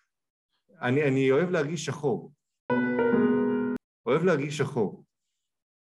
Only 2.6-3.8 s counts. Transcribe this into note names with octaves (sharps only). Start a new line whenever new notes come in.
B2 B4
A#4
G#3 B3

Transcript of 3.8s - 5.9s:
אוהב להרגיש שחור.